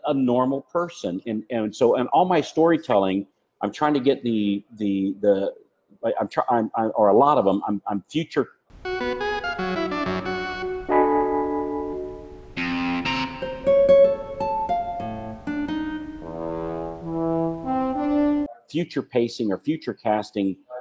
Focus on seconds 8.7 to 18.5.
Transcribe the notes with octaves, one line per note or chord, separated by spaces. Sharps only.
F#4
B3
G#4
F5
F#3
E4
D4
F#2
F#4
D4 F#4 A4 D#5 G#5 B5
F2
C4 A#5
C5
C#5
C#5
A4
A5
F5
A2
D4
D#4
E2
E3
C4
D4